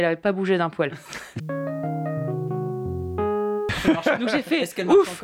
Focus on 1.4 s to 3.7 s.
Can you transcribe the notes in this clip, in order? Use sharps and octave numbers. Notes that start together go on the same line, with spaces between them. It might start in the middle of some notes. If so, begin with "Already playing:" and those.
Already playing: D#3
C#4 C#5
D#5
D#3 F5
D#5
C3
F#4
G#3 F#4
F2
G#3 G#4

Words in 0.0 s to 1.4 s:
avait pas bougé d'un poil.